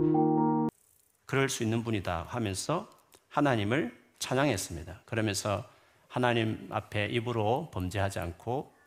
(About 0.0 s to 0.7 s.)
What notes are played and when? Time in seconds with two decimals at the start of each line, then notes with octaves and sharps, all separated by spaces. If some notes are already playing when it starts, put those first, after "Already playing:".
Already playing: D#3 F4
0.14 A#3 G5
0.37 A#3 A#5